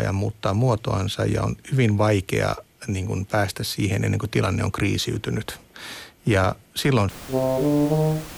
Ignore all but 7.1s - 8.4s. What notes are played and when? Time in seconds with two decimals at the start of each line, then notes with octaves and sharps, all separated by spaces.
7.30 C3
7.60 D3
7.88 D#3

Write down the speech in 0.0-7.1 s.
ajan muuttaa muotoansa ja on hyvin vaikea niin kuin päästä siihen ennen kuin tilanne on kriisiytynyt. Ja silloin